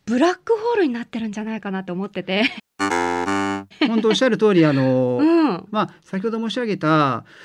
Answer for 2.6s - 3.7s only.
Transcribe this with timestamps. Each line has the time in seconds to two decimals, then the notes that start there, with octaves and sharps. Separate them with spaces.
2.80 G2
2.90 F2
3.26 G2